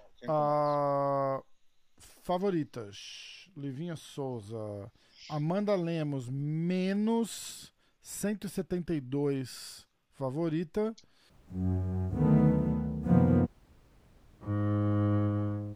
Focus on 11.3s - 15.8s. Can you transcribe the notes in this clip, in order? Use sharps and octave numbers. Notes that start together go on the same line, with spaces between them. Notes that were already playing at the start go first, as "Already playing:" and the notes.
F#2
D2 D#3 F#3 A3 B3
F#2 C3 D#3 F3 A#3 B3
G#2